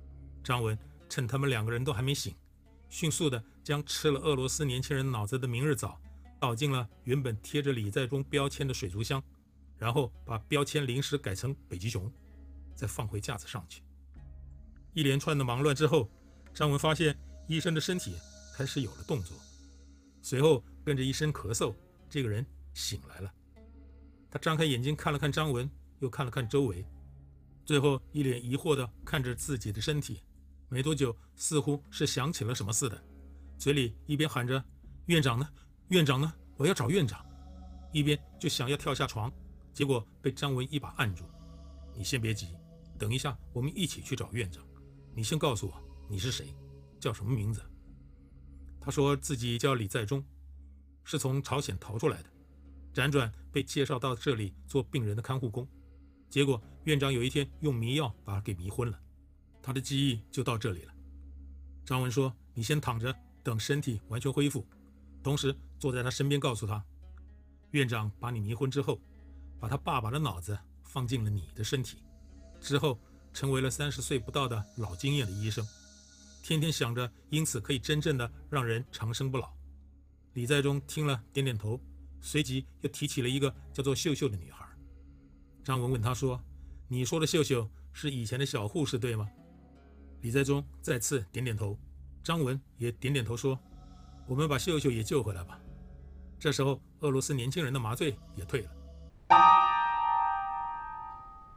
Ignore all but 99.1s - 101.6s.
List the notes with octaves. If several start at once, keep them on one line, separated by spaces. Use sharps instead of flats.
G5 A5 A#5 D6 D#6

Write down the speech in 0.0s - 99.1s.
张文趁他们两个人都还没醒，迅速地将吃了俄罗斯年轻人脑子的明日早倒进了原本贴着李在中标签的水族箱。然后把标签临时改成北极熊，再放回架子上去。一连串的忙乱之后，张文发现医生的身体开始有了动作，随后跟着一声咳嗽，这个人醒来了。他张开眼睛看了看张文，又看了看周围，最后一脸疑惑地看着自己的身体。没多久，似乎是想起了什么似的，嘴里一边喊着“院长呢？院长呢？我要找院长”，一边就想要跳下床。结果被张文一把按住。你先别急，等一下我们一起去找院长。你先告诉我你是谁，叫什么名字？他说自己叫李在中，是从朝鲜逃出来的，辗转被介绍到这里做病人的看护工。结果院长有一天用迷药把他给迷昏了，他的记忆就到这里了。张文说：“你先躺着，等身体完全恢复。”同时坐在他身边，告诉他：“院长把你迷昏之后。”把他爸爸的脑子放进了你的身体，之后成为了三十岁不到的老经验的医生，天天想着因此可以真正的让人长生不老。李在中听了点点头，随即又提起了一个叫做秀秀的女孩。张文问他说：“你说的秀秀是以前的小护士对吗？”李在中再次点点头，张文也点点头说：“我们把秀秀也救回来吧。”这时候俄罗斯年轻人的麻醉也退了。